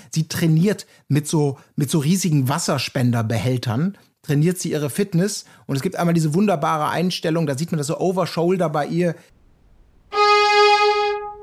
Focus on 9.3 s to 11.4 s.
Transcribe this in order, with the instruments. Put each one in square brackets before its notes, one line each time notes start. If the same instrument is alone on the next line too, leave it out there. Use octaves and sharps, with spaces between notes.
[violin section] G#4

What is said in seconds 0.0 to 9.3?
Sie trainiert mit so, mit so riesigen Wasserspenderbehältern, trainiert sie ihre Fitness und es gibt einmal diese wunderbare Einstellung, da sieht man das so over shoulder bei ihr,